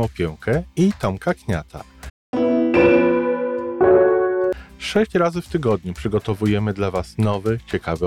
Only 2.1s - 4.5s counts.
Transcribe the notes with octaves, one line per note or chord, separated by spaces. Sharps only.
B3 E4
F3 B3 C#4 B4 D7 E7
F#4 A4 C#5